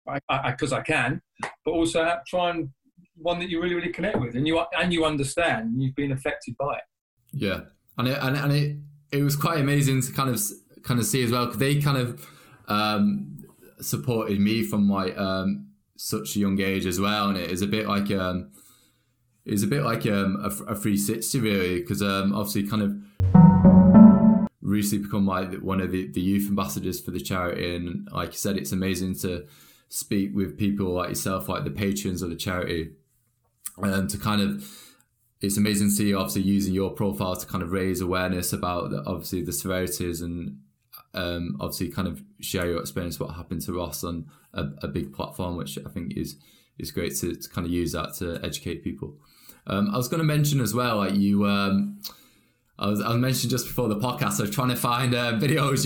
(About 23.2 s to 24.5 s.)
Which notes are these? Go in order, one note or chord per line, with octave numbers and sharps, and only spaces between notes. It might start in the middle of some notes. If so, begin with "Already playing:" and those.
Already playing: F#2
E3 F#3
F#3 G#3
G3 A3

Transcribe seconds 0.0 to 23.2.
because I, I, I, can, but also try and one that you really really connect with, and you and you understand, and you've been affected by it. Yeah, and it, and, and it it was quite amazing to kind of kind of see as well because they kind of um, supported me from like um, such a young age as well, and it is a bit like um, it's a bit like um, a, a 360 really because um, obviously kind of